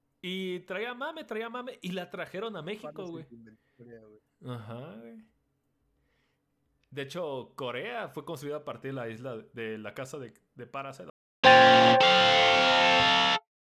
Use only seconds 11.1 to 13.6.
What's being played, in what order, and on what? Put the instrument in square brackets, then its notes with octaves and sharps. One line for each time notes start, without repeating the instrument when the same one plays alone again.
[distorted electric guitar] A#2 C#4 [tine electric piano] C5 G5 A6
[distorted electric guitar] A4 F5